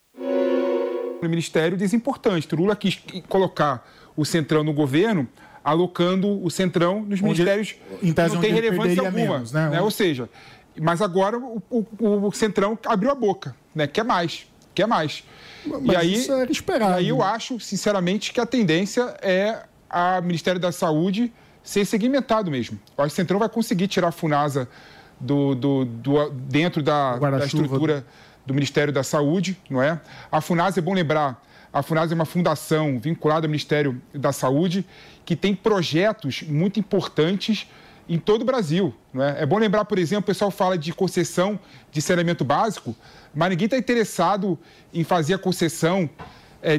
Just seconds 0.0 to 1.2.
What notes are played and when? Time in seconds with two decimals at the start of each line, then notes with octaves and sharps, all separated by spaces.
0.19 C4 F4 F#4 A#4 B4 C#5